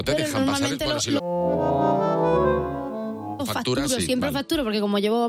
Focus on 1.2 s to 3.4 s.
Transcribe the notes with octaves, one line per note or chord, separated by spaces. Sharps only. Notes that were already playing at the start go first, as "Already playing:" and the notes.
Already playing: F3
E2
D4
C#3 D#4
G3 D#4
E3 A4
D2 B4
C#5
C#3 C5
C#4
A3
G#2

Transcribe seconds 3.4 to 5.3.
lo facturas, facturo, sí, siempre vale. facturo, porque como llevo